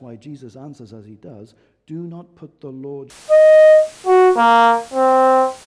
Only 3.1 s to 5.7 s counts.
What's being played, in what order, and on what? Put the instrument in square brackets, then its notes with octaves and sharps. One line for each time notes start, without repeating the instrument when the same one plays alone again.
[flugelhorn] D#5
F#4
A#3
C4